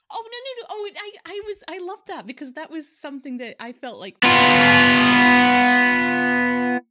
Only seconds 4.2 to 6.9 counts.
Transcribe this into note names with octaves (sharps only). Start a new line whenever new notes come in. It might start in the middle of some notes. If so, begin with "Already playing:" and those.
B3 F4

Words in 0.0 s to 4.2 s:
Oh no no no! Oh, I I was I loved that because that was something that I felt like